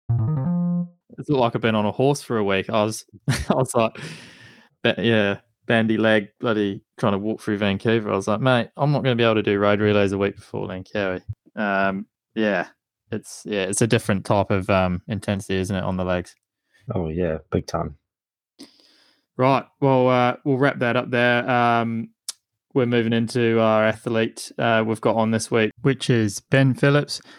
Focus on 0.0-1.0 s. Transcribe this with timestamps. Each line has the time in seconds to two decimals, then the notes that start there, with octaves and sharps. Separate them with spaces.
0.09 A#2
0.19 A2
0.28 D#3
0.37 C3
0.46 F3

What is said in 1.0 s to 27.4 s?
It's like I've been on a horse for a week. I was, I was like, yeah, bandy leg, bloody trying to walk through Vancouver. I was like, mate, I'm not going to be able to do road relays a week before Langkawi. Um, yeah, it's yeah, it's a different type of um intensity, isn't it, on the legs? oh yeah, big time. Right. Well, uh, we'll wrap that up there. Um, we're moving into our athlete uh, we've got on this week, which is Ben Phillips,